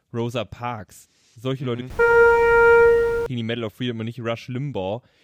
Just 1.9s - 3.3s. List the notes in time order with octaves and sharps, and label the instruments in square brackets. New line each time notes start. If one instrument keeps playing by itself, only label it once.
[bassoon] A#4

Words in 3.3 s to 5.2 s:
kriegen die Medal of Freedom und nicht Rush Limbaugh,